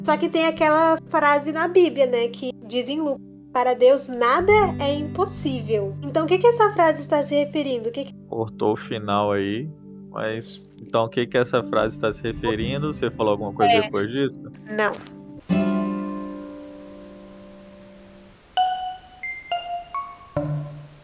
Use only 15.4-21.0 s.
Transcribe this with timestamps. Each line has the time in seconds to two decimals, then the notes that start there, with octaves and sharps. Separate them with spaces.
15.49 F3 G3 D4 F4 F#4 E5
18.57 F#5
19.23 C7
19.52 F5
19.94 C#6
20.37 D3